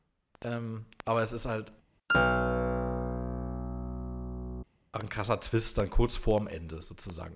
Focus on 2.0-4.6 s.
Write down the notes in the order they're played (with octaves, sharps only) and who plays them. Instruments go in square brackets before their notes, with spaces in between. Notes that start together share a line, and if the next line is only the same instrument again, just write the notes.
[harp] B1 F6